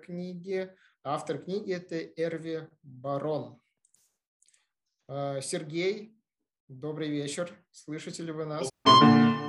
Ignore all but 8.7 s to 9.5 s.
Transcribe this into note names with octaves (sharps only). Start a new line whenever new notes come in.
A2 C3 C6
A#2 D3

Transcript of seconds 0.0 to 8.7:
книги. Автор книги– это Эрви Барон. Сергей, Добрый вечер. Слышите ли вы нас?